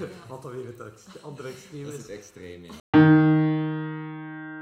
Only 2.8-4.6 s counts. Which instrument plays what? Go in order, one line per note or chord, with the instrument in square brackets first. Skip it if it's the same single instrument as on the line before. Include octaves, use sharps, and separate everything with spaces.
[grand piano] D#3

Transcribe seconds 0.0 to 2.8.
wat dan weer het ex- andere extreem Dat is is. het extreem, ja.